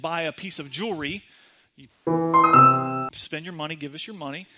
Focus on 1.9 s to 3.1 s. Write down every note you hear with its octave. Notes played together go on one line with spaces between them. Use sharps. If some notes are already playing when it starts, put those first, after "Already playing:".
E3
C6
D#6
C3 E6